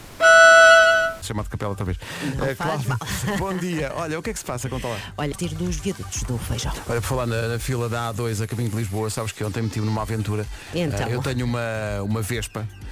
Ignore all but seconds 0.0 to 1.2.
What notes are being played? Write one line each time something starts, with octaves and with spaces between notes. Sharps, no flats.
E5 F#6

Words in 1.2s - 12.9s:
chamar de capela outra vez. Não Eh, faz Cláudia, Bom dia. Olha, o que é que se passa? Conta lá. Olha, tiro dos viadutos do feijão. Olha, por falar na, na fila da A2 a caminho de Lisboa, sabes que ontem meti-me numa aventura. Então? Eu tenho uma, uma Vespa